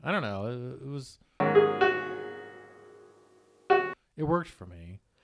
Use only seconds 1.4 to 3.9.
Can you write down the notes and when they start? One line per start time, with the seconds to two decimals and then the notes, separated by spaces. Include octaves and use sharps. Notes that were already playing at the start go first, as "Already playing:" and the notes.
Already playing: G#2 D#3 F#3 C#4 F#4
1.55 G#4
1.81 F#4
3.70 F#4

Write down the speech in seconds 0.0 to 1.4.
I don't know. It, it was